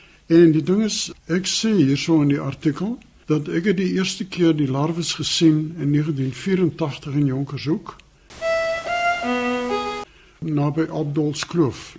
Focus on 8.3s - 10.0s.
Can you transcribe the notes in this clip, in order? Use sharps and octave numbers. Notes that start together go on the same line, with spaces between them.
E5
F5
B3
G#4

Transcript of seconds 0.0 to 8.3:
En die ding is, ek sê hierso in die artikel dat ek het die eerste keer die larwes gesien in 1984 in Jonkershoek